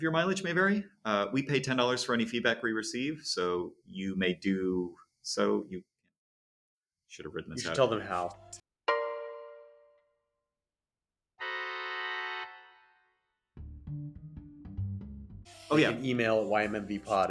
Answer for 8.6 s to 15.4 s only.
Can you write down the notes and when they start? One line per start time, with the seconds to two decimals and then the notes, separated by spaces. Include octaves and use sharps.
8.88 A#4 D5 C6
11.40 F#4 A4 C5 D#5 A#5 B5
13.57 D1
13.87 D3
14.15 D#3
14.37 D4
14.65 G2
14.77 G2
15.01 C#2
15.30 G1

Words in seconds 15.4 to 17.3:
oh, You yeah. can email at ymmvpod